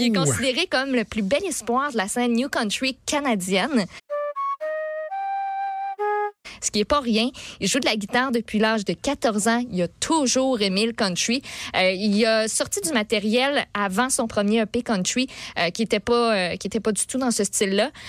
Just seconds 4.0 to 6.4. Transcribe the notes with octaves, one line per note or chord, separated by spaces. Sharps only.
D5
C#6
D#5
G5
G#4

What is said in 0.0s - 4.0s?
Il est considéré comme le plus bel espoir de la scène New Country canadienne,